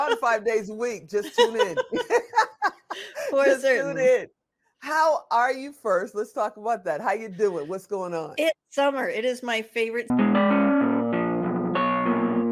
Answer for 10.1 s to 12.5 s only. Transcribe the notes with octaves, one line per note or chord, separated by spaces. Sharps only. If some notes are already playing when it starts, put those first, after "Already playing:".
Already playing: B2
G#3
D5
C#4
A#2
F3
B1
B1 C#5
A#2